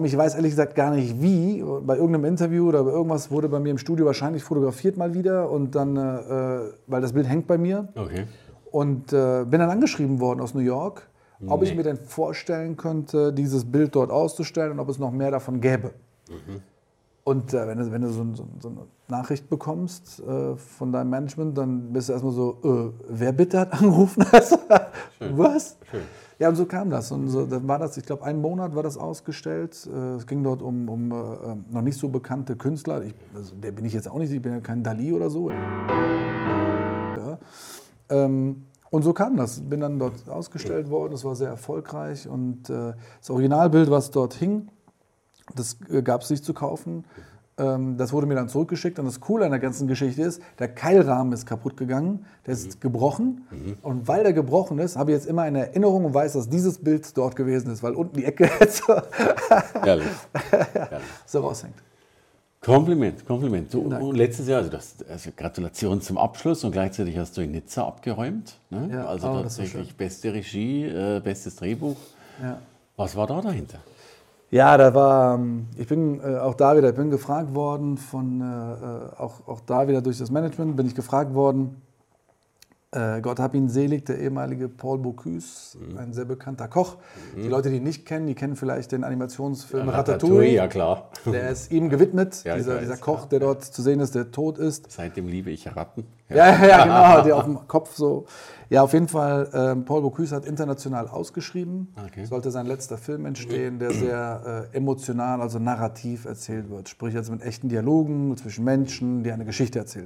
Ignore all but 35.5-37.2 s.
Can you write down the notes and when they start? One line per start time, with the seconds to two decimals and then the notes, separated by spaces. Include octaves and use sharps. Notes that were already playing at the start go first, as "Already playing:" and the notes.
Already playing: A1 G2 F#3 A3 F#4 A4
35.88 B1 A2 E3 G4 B4
36.45 G2 E3 A3 D#4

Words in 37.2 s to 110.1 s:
ja. Ähm, und so kam das. Bin dann dort ausgestellt worden. Das war sehr erfolgreich. Und äh, das Originalbild, was dort hing, das äh, gab es nicht zu kaufen. Ähm, das wurde mir dann zurückgeschickt und das Coole an der ganzen Geschichte ist, der Keilrahmen ist kaputt gegangen, der ist mhm. gebrochen mhm. und weil der gebrochen ist, habe ich jetzt immer eine Erinnerung und weiß, dass dieses Bild dort gewesen ist, weil unten die Ecke so, so raushängt. Kompliment, Kompliment. Du, und letztes Jahr, also, das, also Gratulation zum Abschluss und gleichzeitig hast du in Nizza abgeräumt. Ne? Ja, also oh, tatsächlich beste Regie, äh, bestes Drehbuch. Ja. Was war da dahinter? Ja, da war, ähm, ich bin äh, auch da wieder, ich bin gefragt worden von, äh, äh, auch, auch da wieder durch das Management, bin ich gefragt worden, äh, Gott hab ihn selig, der ehemalige Paul Bocuse, mhm. ein sehr bekannter Koch. Mhm. Die Leute, die ihn nicht kennen, die kennen vielleicht den Animationsfilm ja, Ratatouille. Ratatouille. Ja, klar. Der ist ihm gewidmet, ja, dieser, dieser, Koch, der dort zu sehen ist, der tot ist. Seitdem liebe ich Ratten. Ja, ja, ja genau, der auf dem Kopf so. Ja, auf jeden Fall, ähm, Paul Bocuse hat international ausgeschrieben. Okay. Sollte sein letzter Film entstehen, der sehr äh, emotional, also narrativ erzählt wird. Sprich, also mit echten Dialogen zwischen Menschen, die eine Geschichte erzählen.